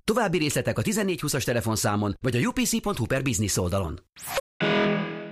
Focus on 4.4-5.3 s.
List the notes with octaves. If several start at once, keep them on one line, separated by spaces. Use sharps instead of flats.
E3 G#3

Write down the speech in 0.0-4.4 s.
További részletek a 1420-as telefonszámon, vagy a upc.hu per business oldalon.